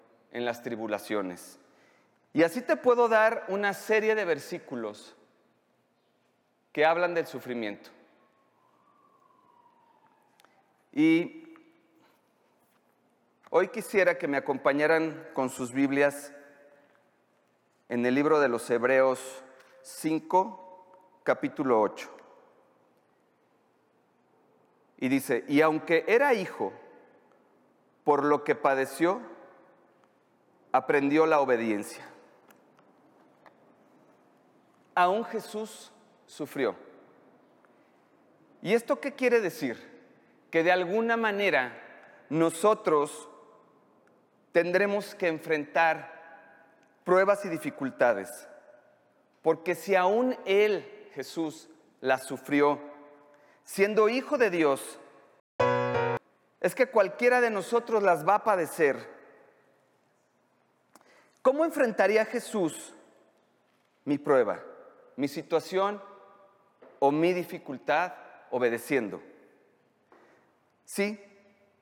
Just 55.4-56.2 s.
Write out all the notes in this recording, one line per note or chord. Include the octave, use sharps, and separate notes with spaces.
B2 B4 C#5
B2 A#4